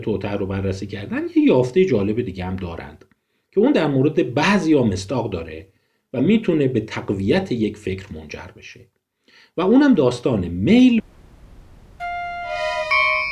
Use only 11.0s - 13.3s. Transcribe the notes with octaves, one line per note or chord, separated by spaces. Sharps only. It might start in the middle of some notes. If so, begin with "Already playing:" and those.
F5
D#5 B5
C6 C#6 C#7 D7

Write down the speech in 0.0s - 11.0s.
توتر رو بررسی کردن یه یافته جالب دیگه هم دارند که اون در مورد بعضی ها مستاق داره و می‌تونه به تقویت یک فکر منجر بشه. و اونم داستان میل